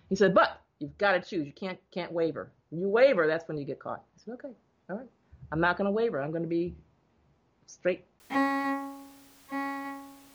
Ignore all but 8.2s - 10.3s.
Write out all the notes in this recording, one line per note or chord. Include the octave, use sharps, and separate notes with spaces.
C#4
C#4